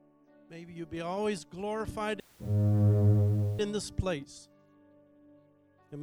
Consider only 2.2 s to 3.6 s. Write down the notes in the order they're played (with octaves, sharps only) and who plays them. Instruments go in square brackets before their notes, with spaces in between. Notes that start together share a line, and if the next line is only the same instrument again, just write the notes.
[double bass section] G#2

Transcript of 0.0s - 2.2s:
May you be always glorified